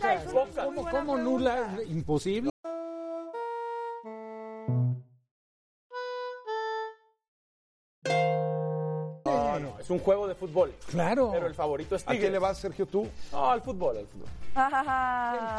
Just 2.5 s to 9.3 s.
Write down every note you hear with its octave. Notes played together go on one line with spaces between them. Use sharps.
E4
A#4
A3
B2
B4
A4
D#3 C5 F5